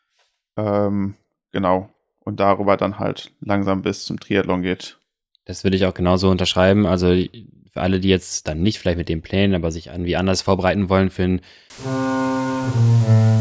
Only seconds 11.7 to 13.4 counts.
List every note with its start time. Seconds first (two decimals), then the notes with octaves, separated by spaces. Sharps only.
11.82 C3
12.72 A#2
13.03 A2